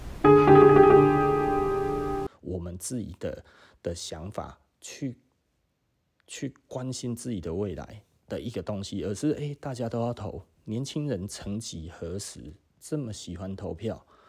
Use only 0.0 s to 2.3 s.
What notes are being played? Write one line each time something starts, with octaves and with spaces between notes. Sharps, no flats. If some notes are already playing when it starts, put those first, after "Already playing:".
D3 G#4
D3 G4
G#4
G4
G#4
D3 G4
G#4
G4
D3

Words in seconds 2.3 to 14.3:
我们自己的的想法去去关心自己的未来的一个东西，而是诶大家都要投，年轻人曾几何时这么喜欢投票？